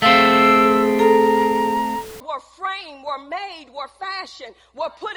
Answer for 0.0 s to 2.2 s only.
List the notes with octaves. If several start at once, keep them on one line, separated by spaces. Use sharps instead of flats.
A3 C4 G#4 F5 E6
A4 A#5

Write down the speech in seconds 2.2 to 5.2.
were framed, were made, were fashioned, were put